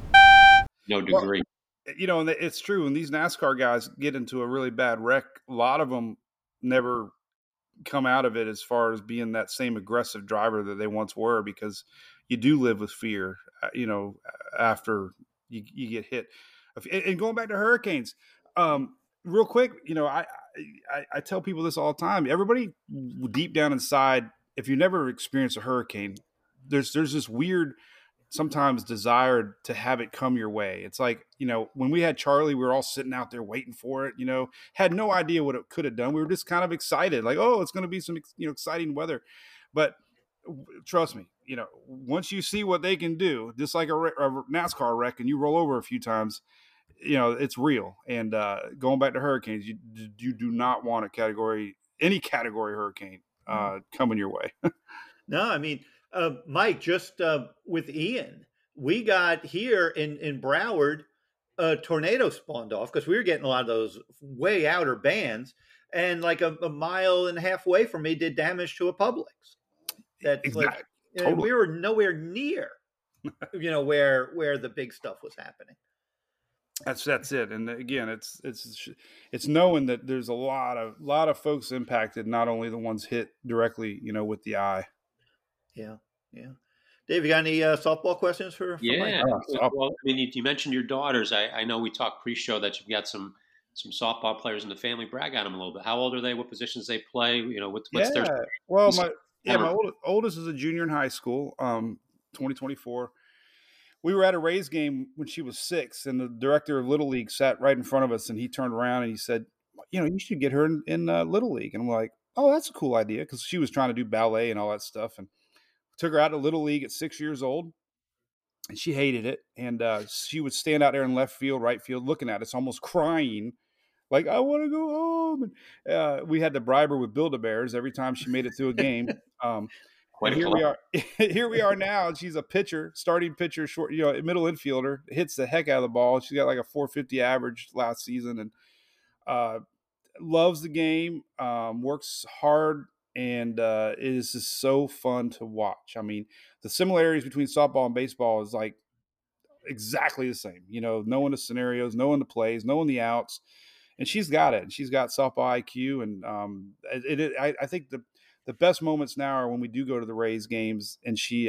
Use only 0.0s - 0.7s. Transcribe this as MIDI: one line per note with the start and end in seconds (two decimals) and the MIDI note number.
0.14 0.57 79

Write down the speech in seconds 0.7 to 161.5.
No degree. Well, you know, and it's true. When these NASCAR guys get into a really bad wreck, a lot of them never come out of it as far as being that same aggressive driver that they once were because you do live with fear, uh, you know, after you, you get hit. And going back to hurricanes, um, real quick, you know, I, I, I tell people this all the time. Everybody deep down inside if you never experienced a hurricane, there's there's this weird sometimes desire to have it come your way. It's like, you know, when we had Charley, we were all sitting out there waiting for it, you know, had no idea what it could have done. We were just kind of excited, like, oh, it's going to be some, you know, exciting weather. But trust me, you know, once you see what they can do, just like a, a NASCAR wreck and you roll over a few times, you know, it's real. And uh, going back to hurricanes, you, you do not want a category, any category hurricane uh, coming your way. no, I mean, uh, Mike, just uh, with Ian, we got here in in Broward, a tornado spawned off because we were getting a lot of those way outer bands, and like a, a mile and a half away from me, did damage to a Publix. That's exactly. like totally. we were nowhere near, you know, where where the big stuff was happening. That's that's it. And again, it's it's it's knowing that there's a lot of lot of folks impacted, not only the ones hit directly, you know, with the eye. Yeah, yeah. Dave, you got any uh, softball questions for? for yeah. Oh, well, I mean, you, you, mentioned your daughters. I, I know we talked pre-show that you've got some some softball players in the family. Brag on them a little bit. How old are they? What positions they play? You know, what's, what's yeah. their? Well, my yeah, my oldest, oldest is a junior in high school, um, 2024 we were at a Rays game when she was six, and the director of Little League sat right in front of us, and he turned around and he said, "You know, you should get her in, in uh, Little League." And I'm like, "Oh, that's a cool idea," because she was trying to do ballet and all that stuff, and took her out to Little League at six years old, and she hated it, and uh, she would stand out there in left field, right field, looking at us, almost crying. Like I want to go home. And, uh, we had to bribe her with Build a Bears every time she made it through a game. Um, Quite here we are. here we are now. She's a pitcher, starting pitcher, short, you know, middle infielder. Hits the heck out of the ball. She's got like a 450 average last season, and uh, loves the game. Um, works hard, and uh, it is just so fun to watch. I mean, the similarities between softball and baseball is like exactly the same. You know, knowing the scenarios, knowing the plays, knowing the outs, and she's got it. And She's got softball IQ, and um, it, it I, I think the the best moments now are when we do go to the Rays games and she